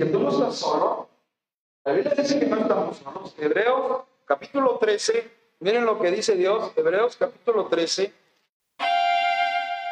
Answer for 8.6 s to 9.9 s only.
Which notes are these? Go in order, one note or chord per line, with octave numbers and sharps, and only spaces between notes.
F5 G5